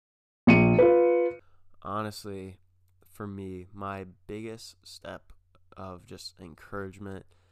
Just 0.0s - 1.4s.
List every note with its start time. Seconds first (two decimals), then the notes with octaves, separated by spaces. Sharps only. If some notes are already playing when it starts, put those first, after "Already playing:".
0.47 A#1 C#7 D#7
0.79 F4 B4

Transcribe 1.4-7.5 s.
Honestly, for me, my biggest step of just encouragement